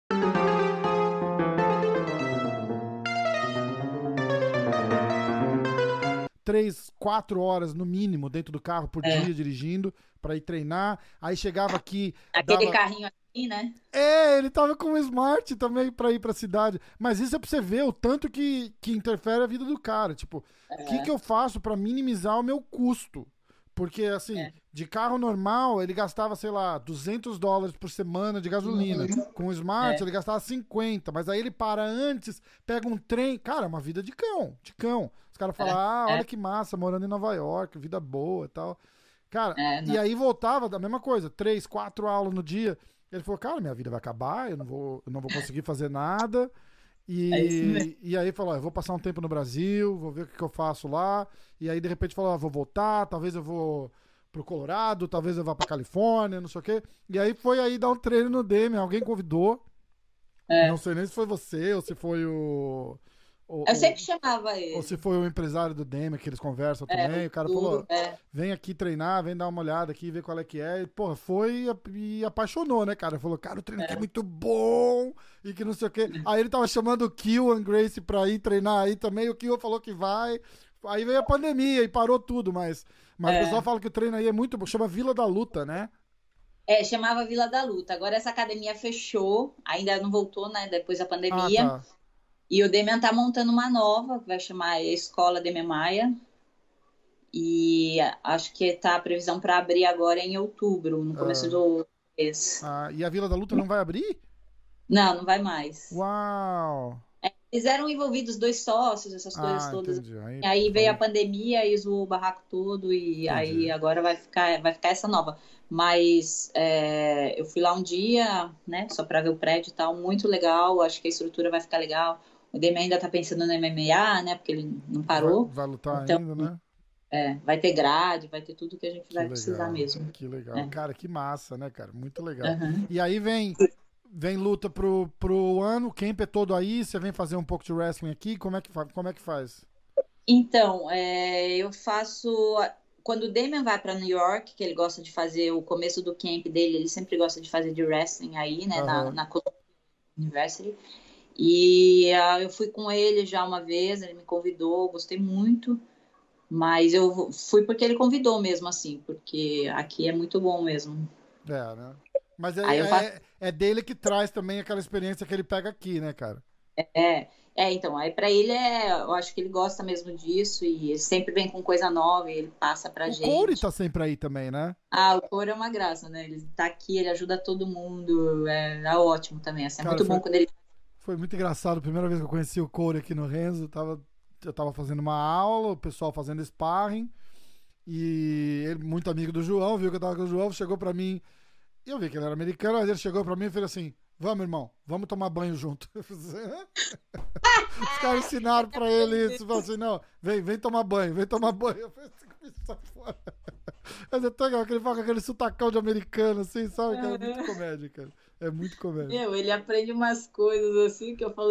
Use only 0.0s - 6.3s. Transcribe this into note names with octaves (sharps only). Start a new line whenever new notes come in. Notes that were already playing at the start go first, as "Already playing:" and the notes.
G3 A4
F#3 G#4
F3 G4
G#4
G4
F3 G#4
F3
E3
F3 A4
G#4
A4
E3 C5
D#3 E5
C3 E5
B2
A#2
A2
A#2
F5
F5
E5
D#5
B2
B2
C3
C#3
D3
C#3
C3 D5
C#5
C5
B2 D5
A#2
D#5
A2
A#2 D#5
E5
A#2
C3
C3
C5
B4
B4
C#3 F5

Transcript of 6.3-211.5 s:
três, quatro horas no mínimo dentro do carro por é. dia dirigindo para ir treinar. Aí chegava aqui. Aquele dava... carrinho né? É, ele tava com o Smart também pra ir pra cidade. Mas isso é pra você ver o tanto que, que interfere a vida do cara. Tipo, o é. que, que eu faço para minimizar o meu custo? Porque, assim, é. de carro normal, ele gastava, sei lá, 200 dólares por semana de gasolina. Uhum. Com o Smart, é. ele gastava 50. Mas aí ele para antes, pega um trem. Cara, é uma vida de cão, de cão. Os caras falam, é. ah, olha é. que massa, morando em Nova York, vida boa e tal. Cara, é, e aí voltava da mesma coisa, três, quatro aulas no dia. Ele falou, cara, minha vida vai acabar, eu não vou, eu não vou conseguir fazer nada. E, é e aí falou, eu vou passar um tempo no Brasil, vou ver o que, que eu faço lá. E aí, de repente, falou, ah, vou voltar, talvez eu vou pro Colorado, talvez eu vá pra Califórnia, não sei o quê. E aí foi aí dar um treino no DM, alguém convidou. É. Não sei nem se foi você ou se foi o ou, eu sempre chamava ele. Ou se foi o empresário do Demi que eles conversam é, também. O cara tudo, falou: é. vem aqui treinar, vem dar uma olhada aqui, ver qual é que é. E, porra, foi e, apaixonou, né, cara? Falou: cara, o treino é. aqui é muito bom e que não sei o quê. Aí ele tava chamando o Kill and Grace pra ir treinar aí também. O Kill falou que vai. Aí veio a pandemia e parou tudo, mas, mas é. o pessoal fala que o treino aí é muito bom. Chama Vila da Luta, né? É, chamava Vila da Luta. Agora essa academia fechou, ainda não voltou, né? Depois da pandemia. Ah, tá. E o Demian tá montando uma nova, que vai chamar Escola Demian Maia. E acho que tá a previsão para abrir agora em outubro, no começo ah. do mês. Ah, e a Vila da Luta não vai abrir? Não, não vai mais. Uau! É, eles eram envolvidos dois sócios, essas coisas ah, todas. Aí, aí veio a pandemia e zoou o barraco todo, e entendi. aí agora vai ficar, vai ficar essa nova. Mas é, eu fui lá um dia, né, só para ver o prédio e tal, muito legal, acho que a estrutura vai ficar legal. O Demi ainda tá pensando no MMA, né? Porque ele não parou. Vai, vai lutar então, ainda, né? É, vai ter grade, vai ter tudo que a gente que vai legal, precisar mesmo. Que legal. É. Cara, que massa, né, cara? Muito legal. Uhum. E aí vem vem luta pro, pro ano, o camp é todo aí, você vem fazer um pouco de wrestling aqui, como é que, como é que faz? Então, é, eu faço... Quando o Damian vai para New York, que ele gosta de fazer o começo do camp dele, ele sempre gosta de fazer de wrestling aí, né, uhum. na, na University. E uh, eu fui com ele já uma vez, ele me convidou, gostei muito, mas eu fui porque ele convidou mesmo, assim, porque aqui é muito bom mesmo. É, né? Mas é, é, faço... é, dele que traz também aquela experiência que ele pega aqui, né, cara? É, é então, aí para ele é, eu acho que ele gosta mesmo disso e ele sempre vem com coisa nova e ele passa pra o gente. O Corey tá sempre aí também, né? Ah, o Corey é uma graça, né? Ele tá aqui, ele ajuda todo mundo, é, é ótimo também, assim, é Cara, muito foi... bom quando ele foi muito engraçado. Primeira vez que eu conheci o Corey aqui no Renzo, eu tava, eu tava fazendo uma aula, o pessoal fazendo sparring. E ele, muito amigo do João, viu que eu tava com o João, chegou pra mim. Eu vi que ele era americano, mas ele chegou pra mim e fez assim: Vamos, irmão, vamos tomar banho junto. Os caras ensinaram pra ele isso. Falaram assim: não, vem, vem tomar banho, vem tomar banho. Eu falei assim, fora. Mas é tão legal que ele fala com aquele sutacão de americano, assim, sabe? É muito comédia, cara. É muito comédia. Meu, ele aprende umas coisas assim que eu falo.